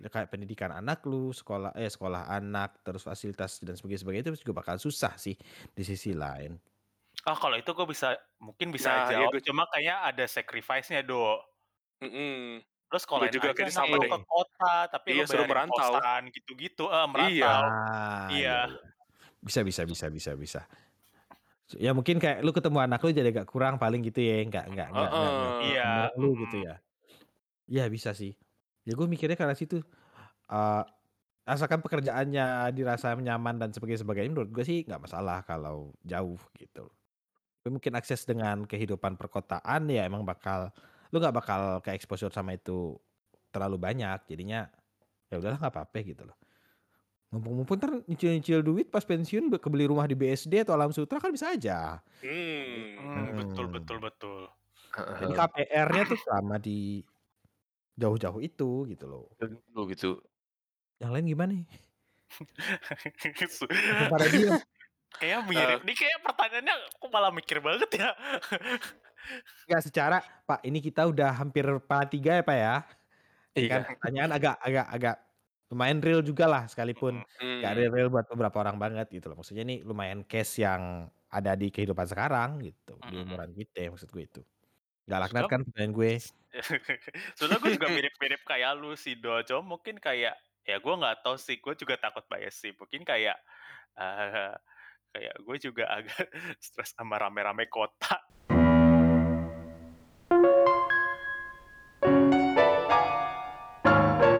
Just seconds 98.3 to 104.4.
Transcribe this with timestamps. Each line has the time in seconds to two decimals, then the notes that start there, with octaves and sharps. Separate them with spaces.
98.49 E2
100.31 F4
100.44 C#5
100.66 C6
100.90 G#6
102.03 C#3 F#4 C#5
102.32 F#5
102.56 A4 B4 D5 E5 A5
102.89 F5 F#5 G#5 A#5 D6
103.85 D#2 G#2 C#5 F5 C#6 F6
104.19 A#2 A#3 C#5 A5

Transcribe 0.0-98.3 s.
kayak pendidikan anak lu sekolah eh sekolah anak terus fasilitas dan sebagainya sebagainya itu juga bakal susah sih di sisi lain Ah kalau itu gue bisa mungkin bisa Nah, iya, jawab. gua- Cuma kayaknya ada sacrifice-nya do. Mm-mm. Terus kalau Gua juga aja sama deh. ke kota tapi Iya, lu suruh bayarin merantau. kosan gitu-gitu, eh merantau. Iya. Ah, Iya. bisa bisa bisa bisa bisa ya mungkin kayak lu ketemu anak lu jadi agak kurang paling gitu ya nggak nggak nggak nggak- Iya. lu gitu ya ya bisa sih. Ya gue mikirnya karena situ. Eh asalkan pekerjaannya dirasa nyaman dan sebagainya sebagainya menurut gue sih nggak masalah kalau jauh gitu. Tapi mungkin akses dengan kehidupan perkotaan ya emang bakal lu nggak bakal ke exposure sama itu terlalu banyak. Jadinya ya udahlah nggak apa-apa gitu loh. Mumpung-mumpung ntar nyicil-nyicil duit pas pensiun be- kebeli rumah di BSD atau Alam Sutra kan bisa aja. Hmm. Hmm, betul betul betul. jadi KPR-nya tuh selama di jauh-jauh itu gitu loh dulu gitu yang lain gimana nih pada dia Kayaknya mirip. Ini kayak pertanyaannya kok malah mikir banget ya. nggak secara Pak ini kita udah hampir part tiga ya Pak ya iya kan pertanyaan agak agak agak lumayan real juga lah sekalipun Hmm. Gak real, real buat beberapa orang banget gitu loh. Maksudnya ini lumayan case yang ada di kehidupan sekarang gitu. Di Mm-mm. umuran kita maksud gue itu. Gak laknat kan pertanyaan gue. Soalnya gue juga mirip-mirip kayak lu sih Do. Cuma mungkin kayak ya gue nggak tahu sih. Gue juga takut bias sih. Mungkin kayak eh, kayak gue juga agak stres sama rame-rame kota